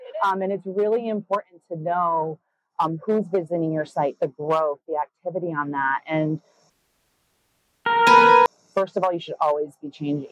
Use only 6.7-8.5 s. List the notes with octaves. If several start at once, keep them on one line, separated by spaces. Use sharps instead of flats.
A#4
B4 G#5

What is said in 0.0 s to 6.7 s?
Um, and it's really important to know um, who's visiting your site, the growth, the activity on that, and